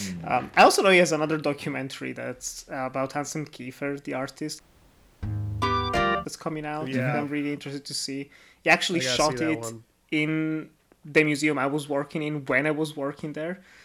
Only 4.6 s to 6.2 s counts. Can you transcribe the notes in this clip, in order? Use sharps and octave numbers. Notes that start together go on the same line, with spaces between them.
D#2 G#2
B3 G4 D6
D2 F3 G3 F4 G4 A#4 D5 F5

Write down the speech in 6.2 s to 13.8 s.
that's coming out. Yeah. that I'm really interested to see. He actually shot it one. in the museum I was working in when I was working there,